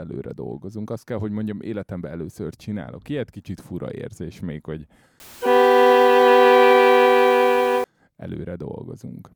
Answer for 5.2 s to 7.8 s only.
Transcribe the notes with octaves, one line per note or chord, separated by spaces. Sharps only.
B3 G4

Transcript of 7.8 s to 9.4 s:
előre dolgozunk.